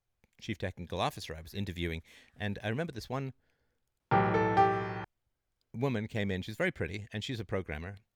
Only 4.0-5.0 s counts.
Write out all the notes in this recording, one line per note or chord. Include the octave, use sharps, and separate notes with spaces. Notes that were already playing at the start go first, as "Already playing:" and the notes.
B1 A2 E3 G4
A4
G4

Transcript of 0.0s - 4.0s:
chief technical officer, I was interviewing, and I remember this one